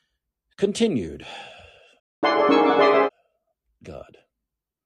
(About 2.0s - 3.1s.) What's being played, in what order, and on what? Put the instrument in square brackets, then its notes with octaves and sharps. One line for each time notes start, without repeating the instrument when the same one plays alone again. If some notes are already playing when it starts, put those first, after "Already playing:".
[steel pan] E4 A4 D5 F#5 G#5 C6
G#4 A4 D5
C#4 D#4 A#4 G#5 C#6 E6
F#5 D6
G#4 D5 E5 C6 D#6
G#4 C5 E5 G#5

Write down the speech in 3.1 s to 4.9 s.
God.